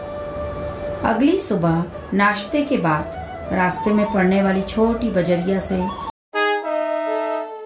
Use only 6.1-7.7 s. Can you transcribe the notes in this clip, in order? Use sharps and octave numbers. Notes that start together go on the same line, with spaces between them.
D#4 G#4
D#4 D#5 E5
A4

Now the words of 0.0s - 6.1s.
अगली सुबह नाश्ते के बाद रास्ते में पड़ने वाली छोटी बजरिया से